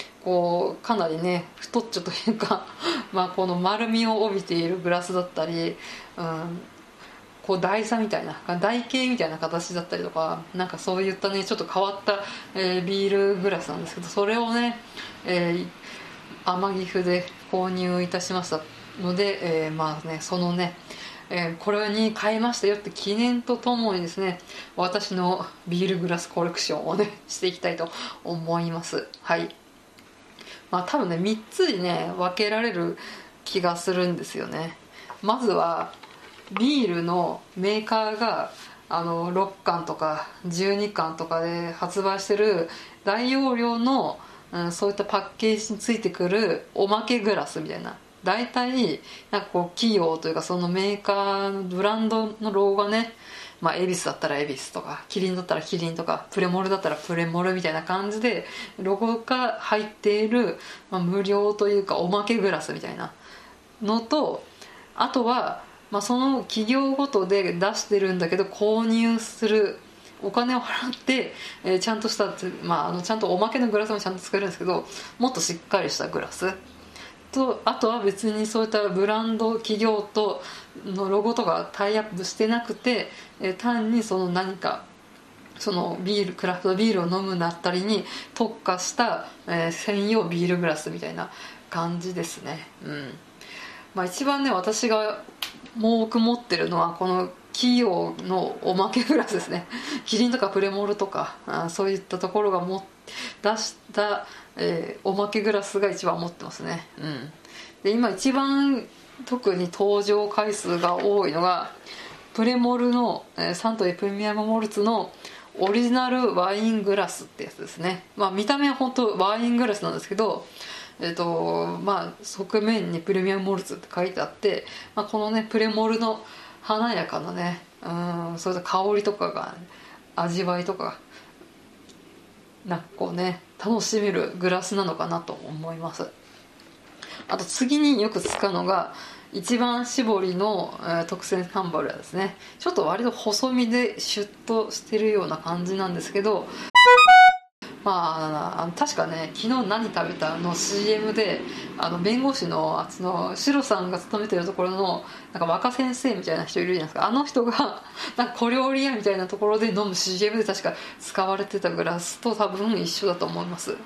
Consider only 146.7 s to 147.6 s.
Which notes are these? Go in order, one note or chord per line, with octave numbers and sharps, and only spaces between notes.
B5
B4
D#6
F#5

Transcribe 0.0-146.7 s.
こうかなりね太っちょというかまあこの丸みを帯びているグラスだったり、うん、こう台座みたいな台形みたいな形だったりとかなんかそういったねちょっと変わった、えー、ビールグラスなんですけどそれをね、えー、天城府で購入いたしましたので、えー、まあねそのねえー、これに買いましたよって記念とともにですね私のビールグラスコレクションをねしていきたいと思います。はい。まあ多分ね3つにね分けられる 気がするんですよね。まずはビールのメーカーが あの6缶とか12缶とかで発売してる 大容量の、うん、そういったパッケージについてくるおまけグラスみたいな。大体なんかこう企業というかそのメーカーのブランドのロゴがねまあ、恵比寿だったら恵比寿とかキリンだったらキリンとかプレモルだったらプレモルみたいな感じでロゴが入っている、まあ、無料というかおまけグラスみたいなのとあとは、まあ、その企業ごとで出してるんだけど購入するお金を払って、えー、ちゃんとした、まあ、あのちゃんとおまけのグラスもちゃんと使えるんですけどもっとしっかりしたグラスとあとは別にそういったブランド企業とのロゴとかタイアップしてなくて、えー、単にその何かそのビールクラフトビールを飲むなったりに特化した、えー、専用ビールグラスみたいな感じですね。うん。まあ一番ね私が多く持ってるのはこの企業のおまけグラスですね。キリンとかプレモルとかあそういったところがも出した、えー、おまけグラスが一番持ってますね。うん。で今一番特に登場回数が多いのがプレモルの、えー、サントリープレミアムモルツのオリジナルワイングラスってやつですね。まあ見た目は本当ワイングラスなんですけどえっ、とまあ側面にプレミアムモルツって書いてあって、まあ、このねプレモルの華やかなねうんそういった香りとかが味わいとかなんかこうね楽しめるグラスなのかなと思います。あと次によく使うのが一番搾りの、えー、特選ハンバルはですね。ちょっと割と細身でシュッとしてるような感じなんですけど